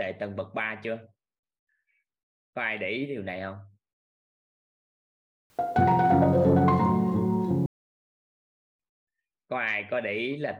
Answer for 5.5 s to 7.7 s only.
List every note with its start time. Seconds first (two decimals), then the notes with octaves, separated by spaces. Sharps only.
5.59 F5
5.76 C2 C3 F3 F#5
5.87 A#5
5.99 F#5
6.10 F#2 C#3 F3 F5
6.22 D#5
6.33 C5
6.45 F#2 C#3 F3 A4
6.56 F#5
6.68 C6
6.79 A2 F#3 A#5
7.14 A2 F#3
7.48 C#3 F3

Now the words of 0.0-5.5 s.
tuệ tầng bậc 3 chưa? Có ai để ý điều này không?